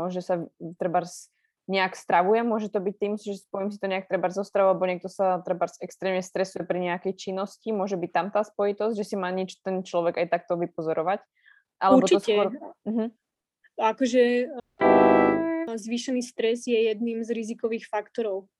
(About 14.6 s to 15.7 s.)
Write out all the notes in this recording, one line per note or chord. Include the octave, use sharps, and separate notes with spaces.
G#1 B2 E4 G4 E5